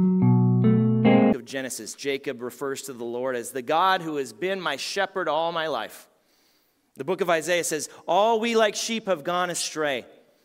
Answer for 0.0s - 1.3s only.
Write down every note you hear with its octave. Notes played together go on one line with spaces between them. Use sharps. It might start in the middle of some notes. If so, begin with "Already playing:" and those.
Already playing: F#3
B2
A3
G#3 A#3 C4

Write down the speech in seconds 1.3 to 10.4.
of Genesis, Jacob refers to the Lord as the God who has been my shepherd all my life. The book of Isaiah says, All we like sheep have gone astray.